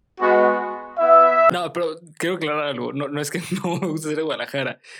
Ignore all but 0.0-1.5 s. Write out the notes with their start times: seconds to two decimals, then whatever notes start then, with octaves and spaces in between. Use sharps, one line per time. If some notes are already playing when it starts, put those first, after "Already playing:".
0.19 G#3 B3 F#4
0.98 B3 E4 E5